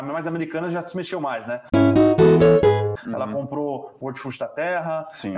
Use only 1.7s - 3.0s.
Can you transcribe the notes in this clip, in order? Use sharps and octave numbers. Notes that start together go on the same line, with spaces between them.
G#2 C#4 E4
D#4 F#4
E3 G#3 B3 F#4 A4
A4 C#5
G#2 G#4 B4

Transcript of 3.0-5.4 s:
Uhum. Ela comprou o Hortifruti da Terra, Sim.